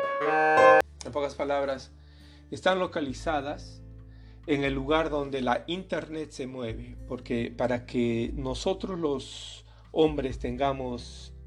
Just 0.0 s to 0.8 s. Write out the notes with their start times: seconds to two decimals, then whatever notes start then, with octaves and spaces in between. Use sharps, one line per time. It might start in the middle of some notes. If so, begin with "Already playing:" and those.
Already playing: C#5
0.20 D3
0.26 D#3
0.57 C5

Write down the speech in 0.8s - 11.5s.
En pocas palabras, están localizadas en el lugar donde la internet se mueve, porque para que nosotros los hombres tengamos